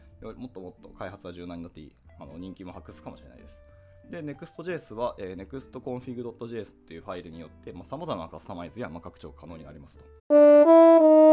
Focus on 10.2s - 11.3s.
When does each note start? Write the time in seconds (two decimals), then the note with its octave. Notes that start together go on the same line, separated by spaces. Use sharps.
10.30 D4
10.66 E4
11.00 D#4